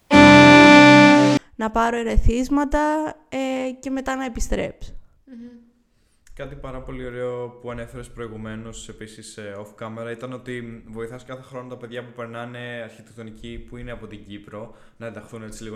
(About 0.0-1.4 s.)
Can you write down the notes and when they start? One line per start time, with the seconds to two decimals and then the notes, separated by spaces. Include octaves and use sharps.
0.12 F2 C3 G3 C4 D4 E4
0.64 C3 G3 C4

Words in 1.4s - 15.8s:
να πάρω ερεθίσματα ε, και μετά να επιστρεψω Κάτι πάρα πολύ ωραίο που ανέφερες προηγουμένως, επίσης ε, off camera, ήταν ότι βοηθάς κάθε χρόνο τα παιδιά που περνάνε αρχιτεκτονική που είναι από την Κύπρο να ενταχθούν έτσι λίγο